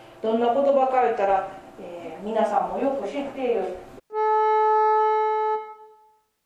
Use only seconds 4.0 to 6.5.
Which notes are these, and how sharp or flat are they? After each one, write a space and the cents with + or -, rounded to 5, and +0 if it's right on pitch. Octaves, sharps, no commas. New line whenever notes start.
A4 -30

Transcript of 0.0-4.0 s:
どんな言葉か言ったら、えー、皆さんもよく知っている、